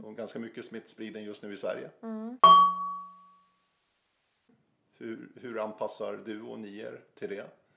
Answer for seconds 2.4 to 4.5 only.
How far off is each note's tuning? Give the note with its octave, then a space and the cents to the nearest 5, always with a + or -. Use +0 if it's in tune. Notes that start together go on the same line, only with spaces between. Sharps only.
C#6 +30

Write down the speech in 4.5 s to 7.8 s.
Hur, hur anpassar du och ni er till det?